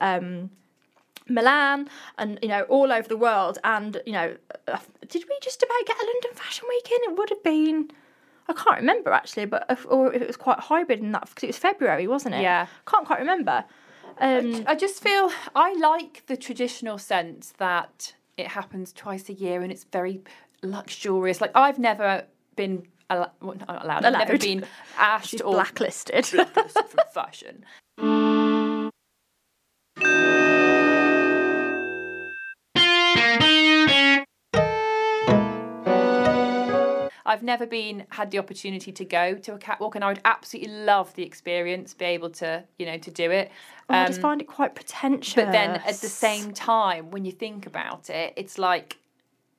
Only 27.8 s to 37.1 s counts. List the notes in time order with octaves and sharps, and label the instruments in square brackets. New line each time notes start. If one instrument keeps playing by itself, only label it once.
[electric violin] A3 D4
[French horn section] E2 F#4 [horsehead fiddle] D4 D#5 [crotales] G6 E7
[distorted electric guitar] F4
A#3
D#4
C#4
[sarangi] A4 [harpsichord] A#4 D#5 [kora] G5
[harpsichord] B2 G#3 [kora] A#3 E4 B4
[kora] F#3 G3 D4 [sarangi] B3 [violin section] B4 F#5
[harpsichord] D#5
[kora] C#4 G#4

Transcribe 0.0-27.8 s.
Um, Milan and you know all over the world and you know uh, did we just about get a London Fashion Week in it would have been I can't remember actually but if, or if it was quite hybrid in that because it was February wasn't it Yeah. can't quite remember um, I just feel I like the traditional sense that it happens twice a year and it's very luxurious. Like I've never been al- well, not allowed. I've never been asked she's or blacklisted blacklisted from fashion.